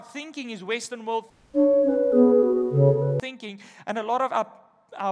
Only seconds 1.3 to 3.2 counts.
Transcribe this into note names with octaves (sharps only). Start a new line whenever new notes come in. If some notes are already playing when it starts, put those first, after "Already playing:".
D4 C#5
C#4 C#5
B4
B3 G#4
F#4
C#3 A4
B4